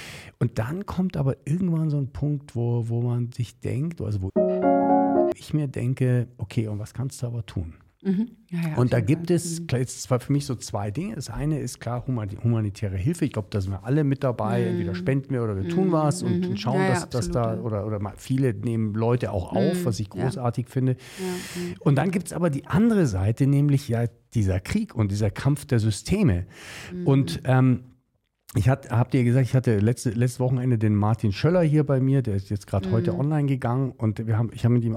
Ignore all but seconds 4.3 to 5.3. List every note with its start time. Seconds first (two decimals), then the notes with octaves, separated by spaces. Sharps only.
4.36 F#3 D#5
4.62 C#4 F5
4.81 G#5
4.89 C#4 F#5
5.07 F5
5.15 F4 D#5